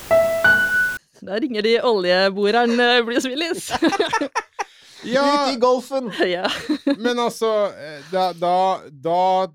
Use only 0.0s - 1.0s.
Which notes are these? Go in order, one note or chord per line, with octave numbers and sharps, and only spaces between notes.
E5
F#6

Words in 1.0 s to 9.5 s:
Da ringer de oljeboreren eh, Bruce Willis. Ja, Ut i golfen! ja. men altså eh, Da, da, da